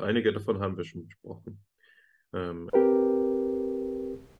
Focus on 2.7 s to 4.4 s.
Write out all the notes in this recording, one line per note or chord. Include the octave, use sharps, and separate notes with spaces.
C4 G4 A#4 B4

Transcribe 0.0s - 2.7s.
Einige davon haben wir schon besprochen. Ähm,